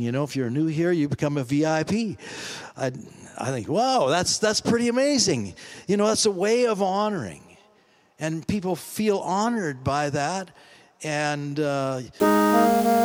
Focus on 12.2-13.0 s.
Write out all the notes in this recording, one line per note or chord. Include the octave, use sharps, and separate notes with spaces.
G#3 D#4
A#3
A#3